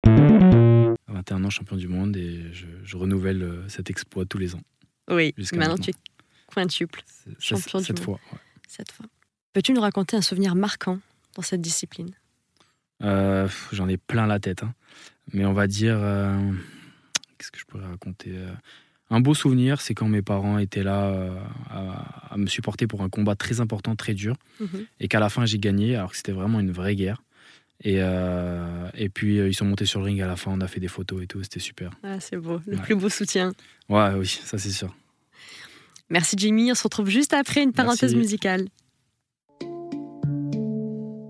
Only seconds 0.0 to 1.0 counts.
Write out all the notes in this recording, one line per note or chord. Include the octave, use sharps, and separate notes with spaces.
A2
D3
A3
F#3
A#2